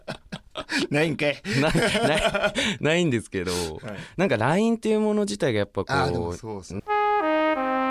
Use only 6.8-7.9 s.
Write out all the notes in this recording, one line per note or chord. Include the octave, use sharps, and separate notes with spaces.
G#4
D#4
C4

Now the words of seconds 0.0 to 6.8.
ないんかい。なないないんですけど、なんか LINE っていうもの自体がやっぱこうね。